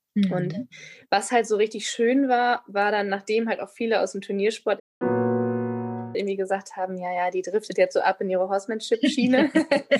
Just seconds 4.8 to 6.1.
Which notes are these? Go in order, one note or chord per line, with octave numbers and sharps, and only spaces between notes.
A#2 F#3 B3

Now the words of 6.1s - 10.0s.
irgendwie gesagt haben, ja, ja, die driftet jetzt so ab in ihre Horsemanship-Schiene,